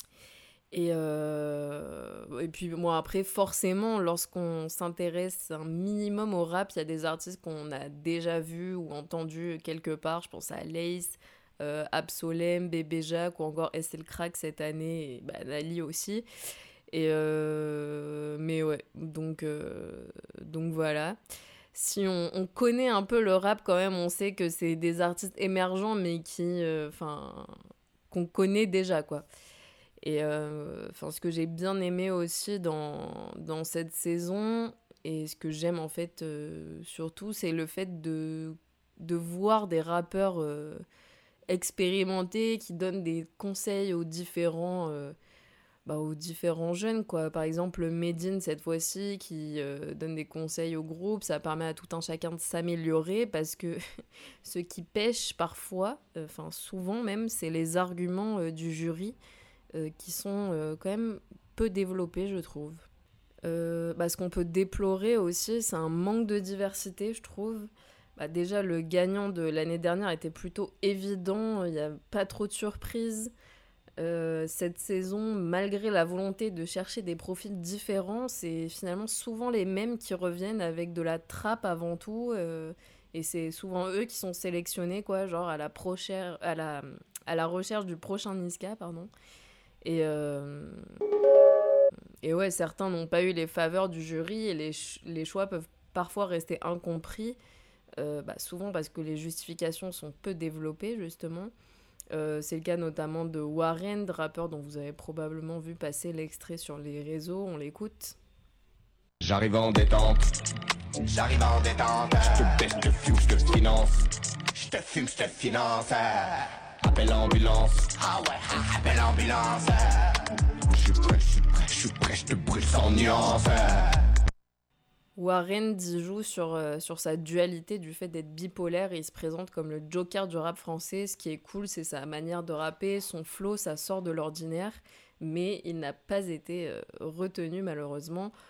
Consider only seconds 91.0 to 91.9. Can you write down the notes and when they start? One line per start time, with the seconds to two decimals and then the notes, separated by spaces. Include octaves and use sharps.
91.01 G#4
91.12 G#4
91.24 C#5
91.35 D#5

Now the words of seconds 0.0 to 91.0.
Et, euh, et puis moi après forcément lorsqu'on s'intéresse un minimum au rap, il y a des artistes qu'on a déjà vus ou entendus quelque part. Je pense à Lace, euh, Absolem, Bébé Jacques ou encore SL Crack cette année et bah, Nali aussi. Et euh, mais ouais, donc, euh, donc voilà. Si on, on, connaît un peu le rap quand même, on sait que c'est des artistes émergents mais qui, enfin, qu'on connaît déjà quoi. Et euh, enfin, ce que j'ai bien aimé aussi dans, dans cette saison, et ce que j'aime en fait euh, surtout, c'est le fait de, de voir des rappeurs euh, expérimentés qui donnent des conseils aux différents, bah, aux différents jeunes. Quoi. Par exemple, Medine, cette fois-ci, qui donne des conseils au groupe, ça permet à tout un chacun de s'améliorer parce que ce qui pêche parfois, enfin souvent même, c'est les arguments du jury. Euh, qui sont euh, quand même peu développés, je trouve. Euh, bah, ce qu'on peut déplorer aussi, c'est un manque de diversité, je trouve. Bah, déjà, le gagnant de l'année dernière était plutôt évident, il n'y a pas trop de surprises. cette saison, malgré la volonté de chercher des profils différents, c'est finalement souvent les mêmes qui reviennent avec de la trappe avant tout. et c'est souvent eux qui sont sélectionnés, quoi, genre à la, à la, à la recherche du prochain Niska, pardon. Et, euh,